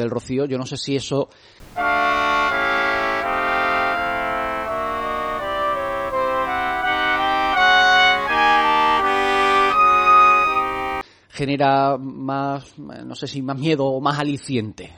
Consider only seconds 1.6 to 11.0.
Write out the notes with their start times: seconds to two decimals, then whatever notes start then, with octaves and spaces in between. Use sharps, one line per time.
1.77 A3 D4 F#4 F5
2.13 F5
2.49 A3 C#4 E4 G4
3.21 A3 C4 D#4 G4 F5
3.93 A3 C4 E4
4.65 A#3 D4 F#4 E5
5.02 D#5
5.38 C4 E4 G4 D5
5.74 C#5
6.10 C4 E4 G4 C5
6.46 F#5
6.82 C4 D#4 G4 F#5
7.18 G5
7.54 G#3 C#4 F#4 F#5
8.26 A#3 D#4 G4 G#5
8.62 A5
8.98 B3 D4 G4
9.35 D6
9.71 G#3 C#4 F#4 D#6
10.43 C4 D#4 G4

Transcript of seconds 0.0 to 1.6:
del Rocío. Yo no sé si eso